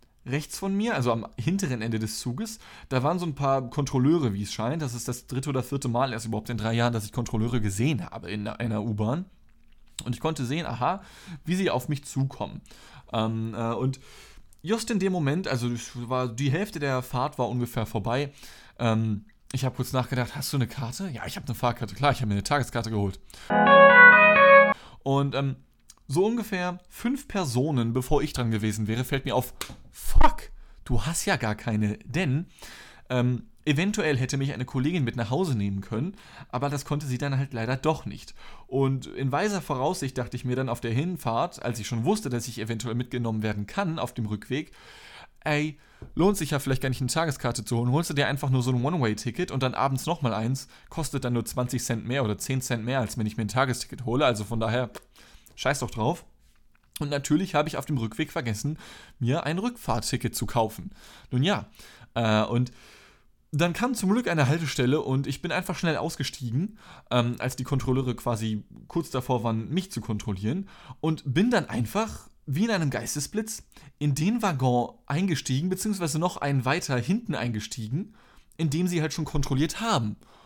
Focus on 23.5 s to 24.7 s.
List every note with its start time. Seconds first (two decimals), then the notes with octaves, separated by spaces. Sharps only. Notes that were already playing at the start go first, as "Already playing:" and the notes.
Already playing: F3 G#3 B3
23.67 C#5
23.90 B4
24.12 D#5
24.36 C#5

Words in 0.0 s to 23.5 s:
rechts von mir, also am hinteren Ende des Zuges, da waren so ein paar Kontrolleure, wie es scheint. Das ist das dritte oder vierte Mal erst überhaupt in drei Jahren, dass ich Kontrolleure gesehen habe in einer U-Bahn. Und ich konnte sehen, aha, wie sie auf mich zukommen. Ähm, äh, und just in dem Moment, also war die Hälfte der Fahrt war ungefähr vorbei. Ähm, ich habe kurz nachgedacht, hast du eine Karte? Ja, ich habe eine Fahrkarte, klar, ich habe mir eine Tageskarte geholt.